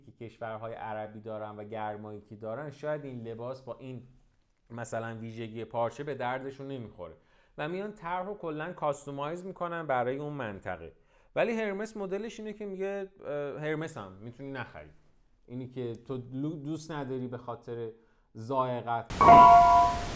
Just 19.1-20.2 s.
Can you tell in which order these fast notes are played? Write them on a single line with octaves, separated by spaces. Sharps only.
C#6 A#5 F5 B5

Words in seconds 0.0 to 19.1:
که کشورهای عربی دارن و گرمایی که دارن شاید این لباس با این مثلا ویژگی پارچه به دردشون نمی‌خوره. و میان طرح رو کلا کاستومایز می‌کنن برای اون منطقه. ولی هرمس مدلش اینه که میگه هرمس هم می‌تونی نخری. اینی که تو دوست نداری به خاطر زائقت